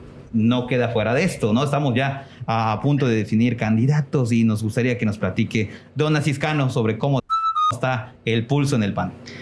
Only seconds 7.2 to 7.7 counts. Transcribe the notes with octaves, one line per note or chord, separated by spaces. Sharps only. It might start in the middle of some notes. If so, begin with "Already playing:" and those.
E6
D#6